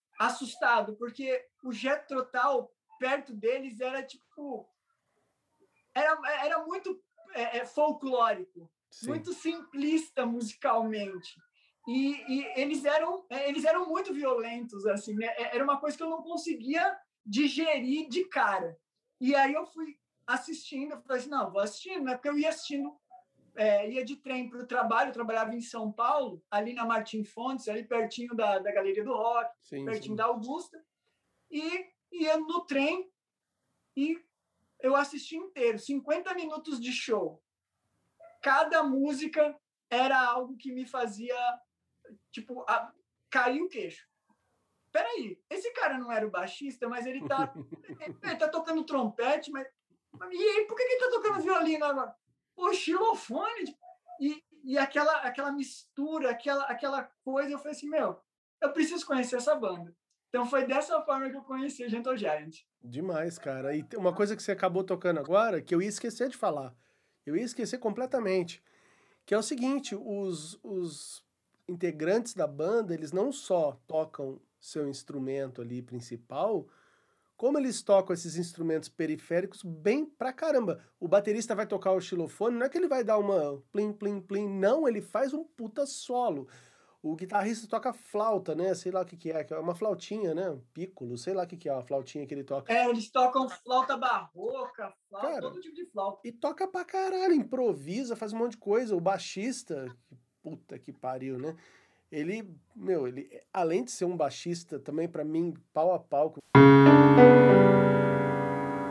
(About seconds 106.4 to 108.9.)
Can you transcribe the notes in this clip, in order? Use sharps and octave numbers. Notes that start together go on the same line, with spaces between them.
C#3
D4
B3
G3